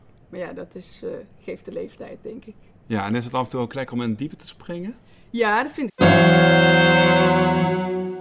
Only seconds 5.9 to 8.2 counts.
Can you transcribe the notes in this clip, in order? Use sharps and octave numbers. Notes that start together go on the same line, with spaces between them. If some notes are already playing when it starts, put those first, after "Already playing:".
E2 F#3 C5 C#5 F5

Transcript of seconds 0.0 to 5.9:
Maar ja, dat is, geeft de leeftijd, denk ik. Ja, en is het af en toe ook lekker om in het diepe te springen? Ja, dat vind,